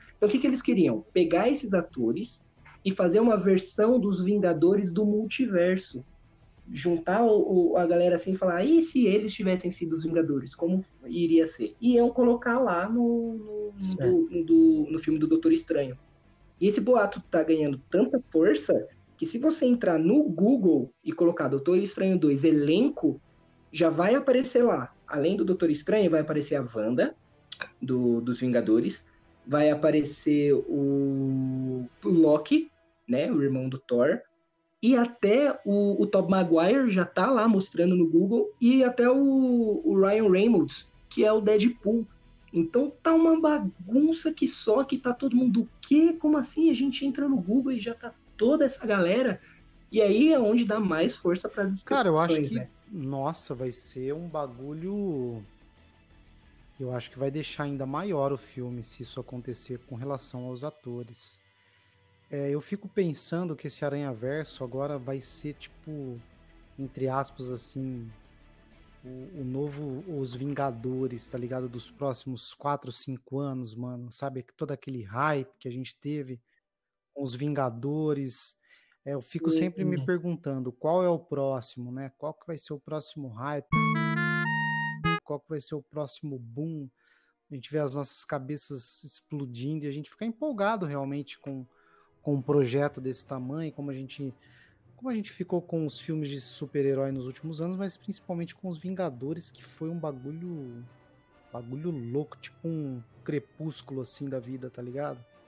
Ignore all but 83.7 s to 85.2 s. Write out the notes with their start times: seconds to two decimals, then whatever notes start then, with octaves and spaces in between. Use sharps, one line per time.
83.73 D#3 A3 C#6
83.94 E4
84.16 F4
84.45 A#5
85.05 E3 G#4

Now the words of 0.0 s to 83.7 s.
Então, o que, que eles queriam? Pegar esses atores e fazer uma versão dos Vingadores do multiverso. Juntar o, o, a galera assim e falar, e se eles tivessem sido os Vingadores, como iria ser? E iam colocar lá no, no, no, do, no filme do Doutor Estranho. E esse boato tá ganhando tanta força que se você entrar no Google e colocar Doutor Estranho 2 elenco, já vai aparecer lá. Além do Doutor Estranho, vai aparecer a Wanda, do, dos Vingadores, vai aparecer o Loki, né, o irmão do Thor, e até o, o Tobey Maguire já tá lá mostrando no Google, e até o, o Ryan Reynolds, que é o Deadpool. Então tá uma bagunça que só que tá todo mundo, o quê? Como assim? A gente entra no Google e já tá toda essa galera. E aí é onde dá mais força para as Cara, eu acho que, né? nossa, vai ser um bagulho eu acho que vai deixar ainda maior o filme se isso acontecer com relação aos atores. É, eu fico pensando que esse Aranha Verso agora vai ser tipo, entre aspas, assim, o, o, novo Os Vingadores, tá ligado? Dos próximos 4, 5 anos, mano. Sabe? Todo aquele hype que a gente teve com os Vingadores. É, eu fico sempre me perguntando qual é o próximo, né? Qual que vai ser o próximo hype?